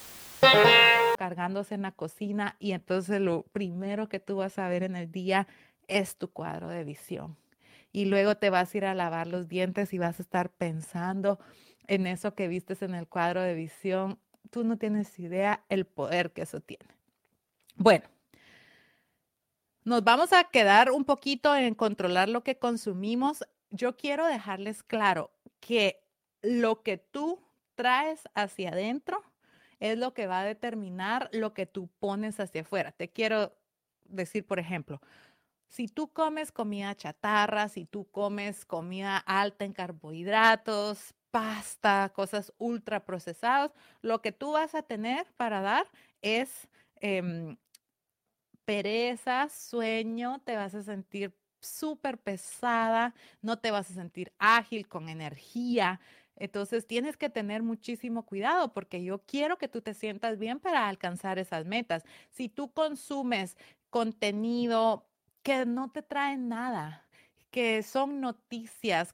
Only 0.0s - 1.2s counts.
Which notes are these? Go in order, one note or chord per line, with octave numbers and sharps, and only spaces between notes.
C4
G#3
A#3